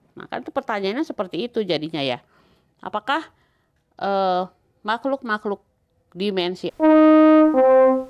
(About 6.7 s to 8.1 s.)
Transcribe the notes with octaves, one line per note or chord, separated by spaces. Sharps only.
D#4
C4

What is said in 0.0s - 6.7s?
kan itu pertanyaannya seperti itu jadinya ya. Apakah eh, makhluk-makhluk dimensi